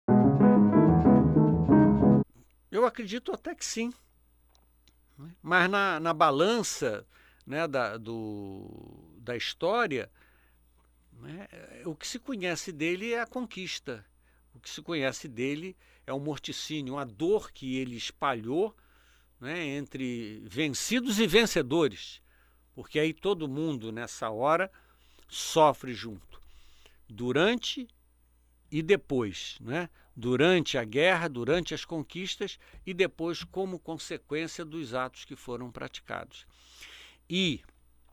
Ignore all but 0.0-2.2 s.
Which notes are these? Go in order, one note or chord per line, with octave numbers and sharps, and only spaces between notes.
B2 G#3
C#3
G#3 B3
G#2
D#3 A3 E4
E2
C#3 G#3 B3 E4
D#2
D#3 A3
E2
C#3 G#3 D#4
C#2
C#3 E3 G#3 B3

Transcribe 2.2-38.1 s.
Eu acredito até que sim. Né? Mas na, na balança né, da, do, da história, né, o que se conhece dele é a conquista. O que se conhece dele é o morticínio, a dor que ele espalhou né, entre vencidos e vencedores. Porque aí todo mundo, nessa hora, sofre junto. Durante e depois, né? durante a guerra, durante as conquistas e depois como consequência dos atos que foram praticados. E